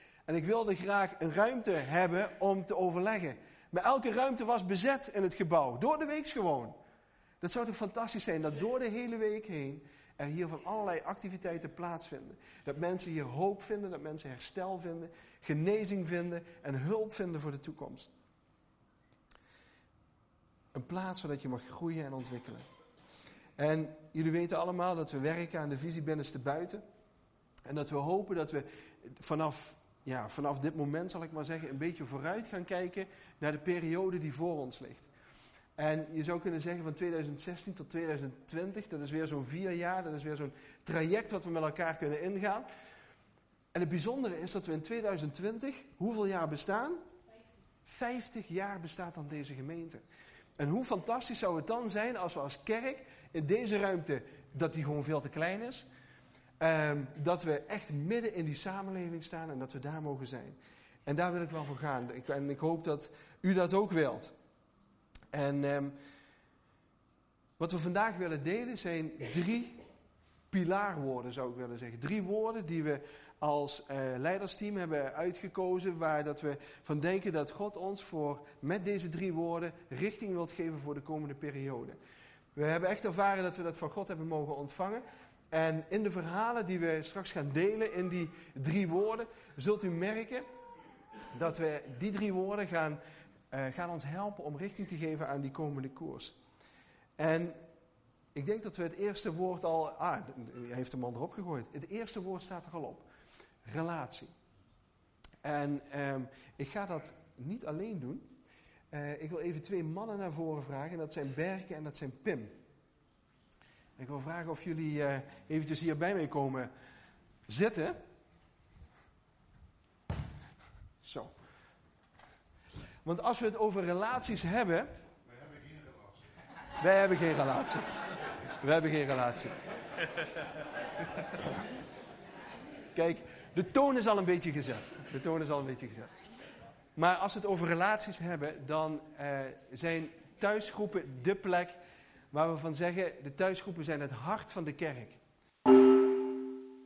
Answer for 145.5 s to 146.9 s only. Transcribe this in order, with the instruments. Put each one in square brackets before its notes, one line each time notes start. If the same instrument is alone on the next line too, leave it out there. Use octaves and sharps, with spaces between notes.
[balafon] C4 G4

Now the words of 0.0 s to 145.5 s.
En ik wilde graag een ruimte hebben om te overleggen. Maar elke ruimte was bezet in het gebouw. Door de week gewoon. Dat zou toch fantastisch zijn dat door de hele week heen er hier van allerlei activiteiten plaatsvinden. Dat mensen hier hoop vinden, dat mensen herstel vinden, genezing vinden en hulp vinden voor de toekomst. Een plaats waar je mag groeien en ontwikkelen. En jullie weten allemaal dat we werken aan de visie binnenste buiten. En dat we hopen dat we vanaf, ja, vanaf dit moment, zal ik maar zeggen, een beetje vooruit gaan kijken naar de periode die voor ons ligt. En je zou kunnen zeggen van 2016 tot 2020, dat is weer zo'n vier jaar, dat is weer zo'n traject wat we met elkaar kunnen ingaan. En het bijzondere is dat we in 2020, hoeveel jaar bestaan? 50 jaar bestaat dan deze gemeente. En hoe fantastisch zou het dan zijn als we als kerk in deze ruimte, dat die gewoon veel te klein is, ehm, dat we echt midden in die samenleving staan en dat we daar mogen zijn. En daar wil ik wel voor gaan. Ik, en ik hoop dat u dat ook wilt. En ehm, wat we vandaag willen delen zijn drie pilaarwoorden, zou ik willen zeggen. Drie woorden die we als uh, leidersteam hebben uitgekozen, waar dat we van denken dat God ons voor met deze drie woorden richting wilt geven voor de komende periode. We hebben echt ervaren dat we dat van God hebben mogen ontvangen. En in de verhalen die we straks gaan delen in die drie woorden, zult u merken dat we die drie woorden gaan uh, gaan ons helpen om richting te geven aan die komende koers. En ik denk dat we het eerste woord al. Ah, heeft de man erop gegooid. Het eerste woord staat er al op: relatie. En um, ik ga dat niet alleen doen. Uh, ik wil even twee mannen naar voren vragen. En dat zijn Berke en dat zijn Pim. Ik wil vragen of jullie uh, eventjes hier bij mij komen zitten. Zo. Want als we het over relaties hebben. Wij hebben geen relatie. Wij hebben geen relatie. Wij hebben geen relatie. Kijk, de toon is al een beetje gezet. De toon is al een beetje gezet. Maar als we het over relaties hebben, dan uh, zijn thuisgroepen de plek waar we van zeggen: de thuisgroepen zijn het hart van de kerk.